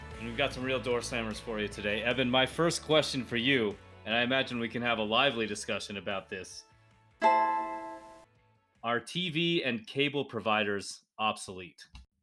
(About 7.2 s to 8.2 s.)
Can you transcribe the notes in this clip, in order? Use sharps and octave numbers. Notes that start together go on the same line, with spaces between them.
E4 C5 A5